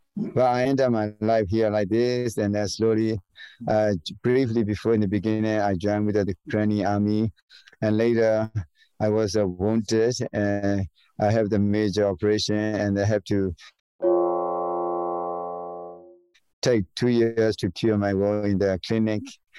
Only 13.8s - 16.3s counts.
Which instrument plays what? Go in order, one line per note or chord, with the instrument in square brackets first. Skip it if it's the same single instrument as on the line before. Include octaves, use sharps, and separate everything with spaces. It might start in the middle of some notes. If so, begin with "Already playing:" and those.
[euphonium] F2 [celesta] F4 C#5